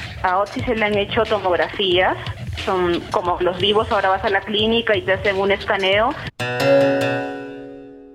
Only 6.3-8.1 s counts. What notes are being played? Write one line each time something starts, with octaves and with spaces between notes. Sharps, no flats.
B2
C#3
B2
B2